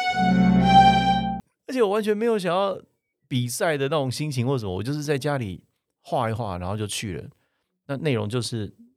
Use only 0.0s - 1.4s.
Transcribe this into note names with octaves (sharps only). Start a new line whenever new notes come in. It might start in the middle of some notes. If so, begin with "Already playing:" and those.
Already playing: F#5
C2 C3 F#3 A3
G5